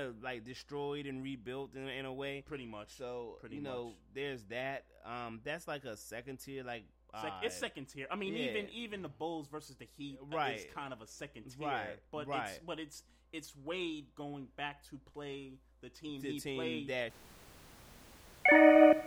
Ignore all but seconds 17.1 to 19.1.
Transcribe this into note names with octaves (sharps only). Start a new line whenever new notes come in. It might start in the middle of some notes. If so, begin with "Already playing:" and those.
D#4 D5 D#5 F#5